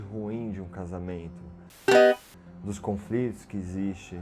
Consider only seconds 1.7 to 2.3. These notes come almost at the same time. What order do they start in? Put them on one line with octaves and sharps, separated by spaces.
G4 B3 D#5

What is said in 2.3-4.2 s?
dos conflitos que existem,